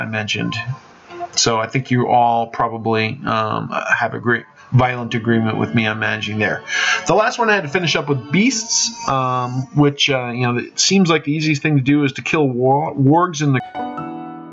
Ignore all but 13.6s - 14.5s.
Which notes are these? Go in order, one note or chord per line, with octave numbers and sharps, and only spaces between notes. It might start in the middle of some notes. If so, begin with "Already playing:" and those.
Already playing: F#5
B3 D4 F#5
E3 E6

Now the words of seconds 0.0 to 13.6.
mentioned. So I think you all probably um, have a great violent agreement with me on managing there. The last one I had to finish up with beasts, um, which uh, you know it seems like the easiest thing to do is to kill war- wargs in the